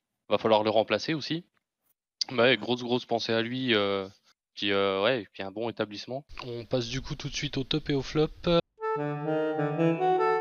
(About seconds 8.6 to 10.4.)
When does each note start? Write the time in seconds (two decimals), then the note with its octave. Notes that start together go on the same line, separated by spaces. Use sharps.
8.80 A4
8.97 D3
9.21 D#3
9.56 D3
9.76 E3
9.97 F#4
10.19 A4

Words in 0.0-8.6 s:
va falloir le remplacer aussi. Bah Ouais, grosse, grosse pensée à lui. euh, puis, euh, ouais, et puis un bon établissement. On passe du coup tout de suite au top et au flop.